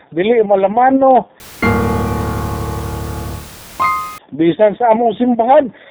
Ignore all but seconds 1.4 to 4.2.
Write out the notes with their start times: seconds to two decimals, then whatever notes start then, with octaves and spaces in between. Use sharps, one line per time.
1.62 D1 G1 A#3 F6 C7
3.80 C6 D#6 C7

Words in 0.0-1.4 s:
dili malamano.